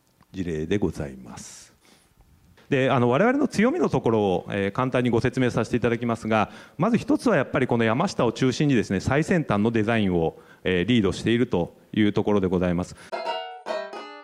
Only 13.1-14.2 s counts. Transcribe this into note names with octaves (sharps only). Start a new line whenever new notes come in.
B4 E5 F5 G#5
A4 A#4 E5 F#5
G3 A3 B3 D#5 E5
D4 G#4